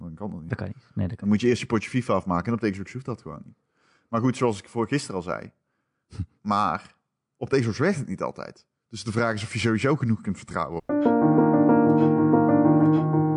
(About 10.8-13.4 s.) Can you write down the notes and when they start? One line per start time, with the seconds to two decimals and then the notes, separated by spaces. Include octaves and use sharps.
10.89 D4
11.05 A#3
11.21 D#3
11.38 A#3
11.53 D4
11.69 A#3
11.85 D#3
12.01 D#3
12.18 D#3
12.33 A#3
12.49 D4
12.65 D#3
12.81 D#3
12.97 D#3
13.13 D#3